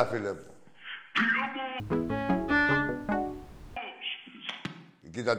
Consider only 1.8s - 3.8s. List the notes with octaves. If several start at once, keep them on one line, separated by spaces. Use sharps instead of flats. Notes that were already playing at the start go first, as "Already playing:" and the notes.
Already playing: G#2
E3 G#3 B3 E4
A2 C#4
F#3 C#4 E4 G#4
D2 D4
C#3 G#3
B2
G#3 D4 F#4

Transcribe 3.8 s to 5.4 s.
Κοίτα